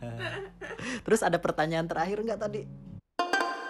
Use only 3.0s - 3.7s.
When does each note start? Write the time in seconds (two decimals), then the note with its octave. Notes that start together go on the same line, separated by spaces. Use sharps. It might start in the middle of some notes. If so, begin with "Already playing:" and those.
3.19 F4
3.33 G4
3.40 F4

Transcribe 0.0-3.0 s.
terus ada pertanyaan terakhir nggak tadi